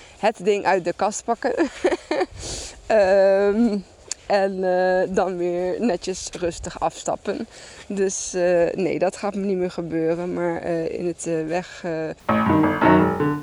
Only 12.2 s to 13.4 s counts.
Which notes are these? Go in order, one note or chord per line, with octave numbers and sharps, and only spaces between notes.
A1
G2 D#3
G1
F#2 D#3 F#3
E1
D3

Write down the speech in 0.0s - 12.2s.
het ding uit de kast pakken. um, en uh, dan weer netjes rustig afstappen. Dus uh, nee, dat gaat me niet meer gebeuren. Maar uh, in het weg,